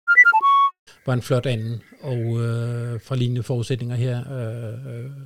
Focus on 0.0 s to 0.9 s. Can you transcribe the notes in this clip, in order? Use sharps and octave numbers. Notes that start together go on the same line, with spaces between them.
F6
B6
F6
A5
C#6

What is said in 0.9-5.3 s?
var en flot anden. Og øh, fra lignende forudsætninger her, øh, øh,